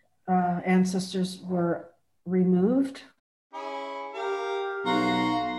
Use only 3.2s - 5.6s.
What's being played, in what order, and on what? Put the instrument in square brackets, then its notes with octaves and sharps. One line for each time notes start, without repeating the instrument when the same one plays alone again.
[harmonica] C#4 E4 G#4
[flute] G4 [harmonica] A#4 F5
[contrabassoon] B1 [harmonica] F#4 A#5 C6 [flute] F5